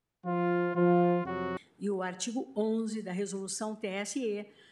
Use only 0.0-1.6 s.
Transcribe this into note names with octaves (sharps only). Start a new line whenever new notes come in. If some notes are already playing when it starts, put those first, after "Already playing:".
F3 F4
F3 F4
F2 C3 F#3 F#4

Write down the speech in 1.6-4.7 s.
e o artigo 11 da Resolução TSE